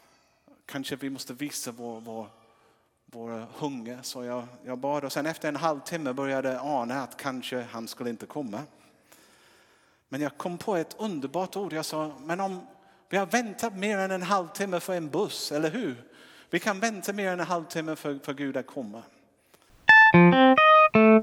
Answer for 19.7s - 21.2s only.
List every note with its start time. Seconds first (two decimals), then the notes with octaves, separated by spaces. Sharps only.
19.89 A5
20.14 F3
20.32 C4
20.58 D#5
20.95 A3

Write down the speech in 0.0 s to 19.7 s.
Kanske vi måste visa vår, vår, vår hunger. Så jag, jag bad och sen efter en halvtimme började jag ana att kanske han skulle inte komma. Men jag kom på ett underbart ord. Jag sa, men om vi har väntat mer än en halvtimme för en buss, eller hur? Vi kan vänta mer än en halvtimme för, för Gud att komma.